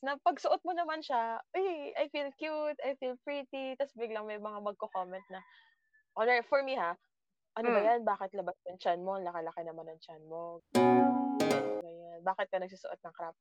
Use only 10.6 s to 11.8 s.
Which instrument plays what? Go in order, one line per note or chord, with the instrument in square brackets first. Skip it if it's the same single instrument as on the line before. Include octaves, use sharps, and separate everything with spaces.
[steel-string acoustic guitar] B2 [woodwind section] C#4
[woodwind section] C#4
C#4
G#4
[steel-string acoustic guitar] D#3
[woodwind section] G#2 [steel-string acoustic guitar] C#3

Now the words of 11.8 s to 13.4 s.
ganyan, bakit ka nagsusuot ng crop